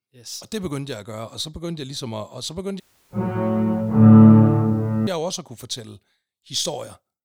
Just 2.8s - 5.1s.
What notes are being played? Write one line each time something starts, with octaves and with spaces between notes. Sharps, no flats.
A2 F#3
A2 D3
A2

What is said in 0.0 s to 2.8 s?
Yes. Og det begyndte jeg at gøre, og så begyndte jeg ligesom at, og så begyndte